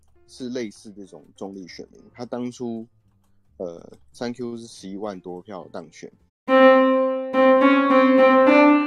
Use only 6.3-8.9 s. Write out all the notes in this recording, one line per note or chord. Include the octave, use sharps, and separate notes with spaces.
C4
C4
C#4
C4
C4
D4